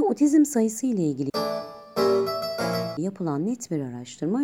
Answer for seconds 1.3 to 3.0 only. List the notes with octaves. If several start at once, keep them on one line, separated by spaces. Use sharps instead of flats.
E3 A3 D4 D5
A#2 G3 C#4 F4 E5
E5
E5
A#2 F3 C#4 E4 F5
E5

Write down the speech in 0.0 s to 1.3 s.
otizm sayısı ile ilgili